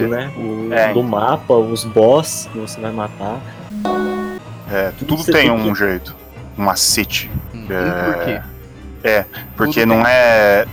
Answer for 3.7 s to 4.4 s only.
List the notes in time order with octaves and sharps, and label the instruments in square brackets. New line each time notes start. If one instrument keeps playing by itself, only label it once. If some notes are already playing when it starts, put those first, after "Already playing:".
Already playing: [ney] G#3
[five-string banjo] F#4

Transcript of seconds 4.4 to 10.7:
É, tudo Você tem tem um que- jeito, um macete. um É. porquê. Porque Tudo não é.